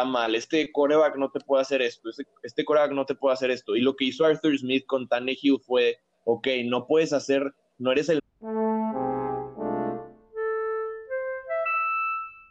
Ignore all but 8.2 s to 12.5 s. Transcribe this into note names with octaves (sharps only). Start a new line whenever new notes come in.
A3
B1 C3 C4 G#4
C2 G#3 A3 D4 F4
A4
C5
E5
E6